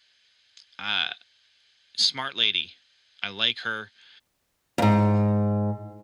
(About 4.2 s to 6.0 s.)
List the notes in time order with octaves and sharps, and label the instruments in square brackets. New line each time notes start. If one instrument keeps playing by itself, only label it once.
[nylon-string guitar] F2 G#2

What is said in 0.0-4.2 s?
uh, smart lady. I like her.